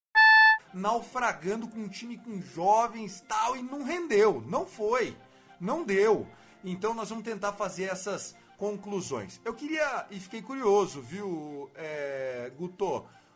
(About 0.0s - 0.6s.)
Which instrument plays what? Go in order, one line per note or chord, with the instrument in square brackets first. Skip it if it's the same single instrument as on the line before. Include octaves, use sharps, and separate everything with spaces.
[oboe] A5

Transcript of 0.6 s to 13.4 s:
naufragando com um time com jovens tal, e não rendeu, não foi, não deu. Então nós vamos tentar fazer essas conclusões. Eu queria, e fiquei curioso, viu, é, Guto?